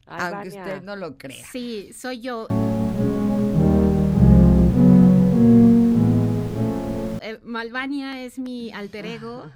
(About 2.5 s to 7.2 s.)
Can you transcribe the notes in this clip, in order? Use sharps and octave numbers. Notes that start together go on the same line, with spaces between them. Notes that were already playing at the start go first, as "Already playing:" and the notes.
Already playing: A2 F#3 A3 C#4
B2 G#3 C#4
D#2 D#3 G3
C2 C3 F3 G#3
D2 C#3 F#3 B3
A#2 F#3 A#3
A2 E3 G#3 B3
A#2 F3 A3 C#4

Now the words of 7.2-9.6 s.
Eh, Malvania es mi alter ego.